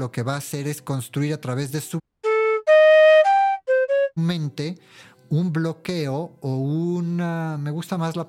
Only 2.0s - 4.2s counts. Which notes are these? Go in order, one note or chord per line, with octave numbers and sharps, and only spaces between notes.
A4
D#5
G5
C5
C#5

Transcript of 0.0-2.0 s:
lo que va a hacer es construir a través de su